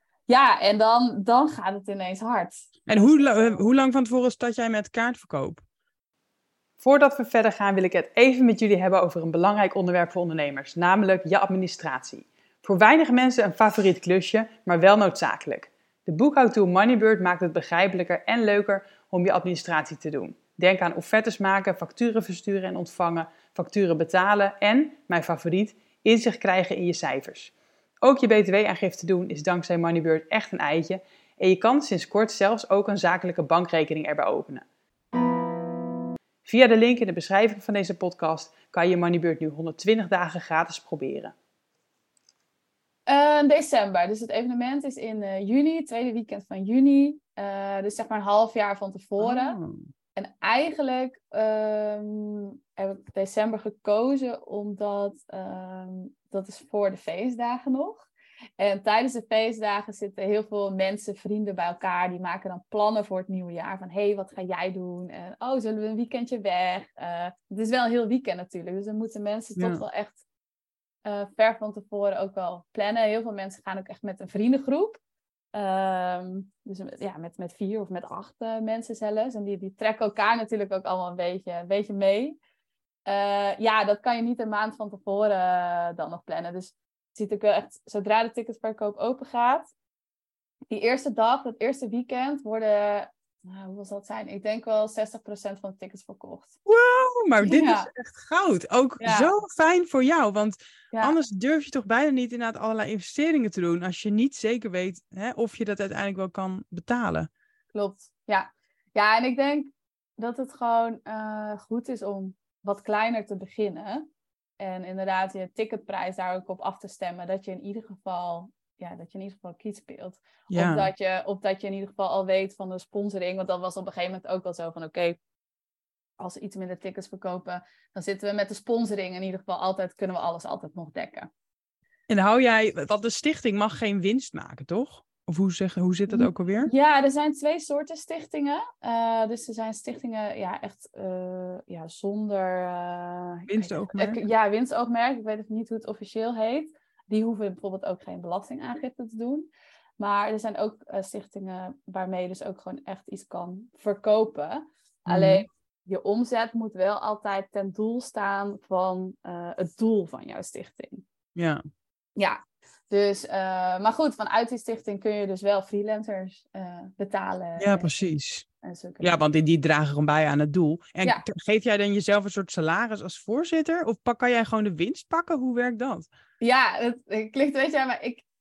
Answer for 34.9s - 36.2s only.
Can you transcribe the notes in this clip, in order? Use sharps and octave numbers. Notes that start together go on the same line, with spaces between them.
F3 B3 E4 B4 A#5 B5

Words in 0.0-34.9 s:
ja, en dan, dan gaat het ineens hard. En hoe, hoe lang van tevoren start jij met kaartverkoop? Voordat we verder gaan, wil ik het even met jullie hebben over een belangrijk onderwerp voor ondernemers, namelijk je administratie. Voor weinig mensen een favoriet klusje, maar wel noodzakelijk. De boekhoudtool Moneybird maakt het begrijpelijker en leuker om je administratie te doen. Denk aan offertes maken, facturen versturen en ontvangen, facturen betalen en, mijn favoriet, inzicht krijgen in je cijfers. Ook je btw-aangifte doen is dankzij Moneybird echt een eitje en je kan sinds kort zelfs ook een zakelijke bankrekening erbij openen.